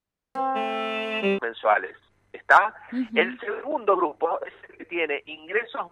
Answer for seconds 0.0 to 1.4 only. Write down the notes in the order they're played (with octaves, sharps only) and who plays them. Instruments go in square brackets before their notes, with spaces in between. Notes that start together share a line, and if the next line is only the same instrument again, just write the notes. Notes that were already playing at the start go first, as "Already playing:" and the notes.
[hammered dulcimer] C4
[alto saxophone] A3
G3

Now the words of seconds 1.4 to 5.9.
mensuales. ¿Está? El segundo grupo es el que tiene ingresos